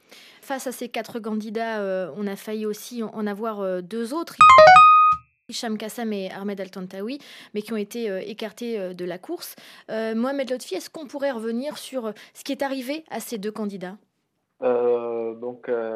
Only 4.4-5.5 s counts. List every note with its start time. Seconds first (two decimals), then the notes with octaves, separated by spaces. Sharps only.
4.41 D#6
4.50 C6
4.58 D#5
4.67 F#5
4.76 D#6